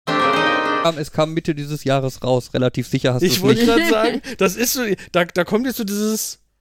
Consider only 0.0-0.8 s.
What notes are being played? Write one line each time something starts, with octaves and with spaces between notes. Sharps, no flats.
A3 C4 D4 G4
C#3 C4 A#4
D#4 C5
G5
D4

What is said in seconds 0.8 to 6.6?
kam, es kam Mitte dieses Jahres raus. Relativ sicher hast du ich es wollte nicht. gerade sagen, das ist so, da, da kommt jetzt so dieses,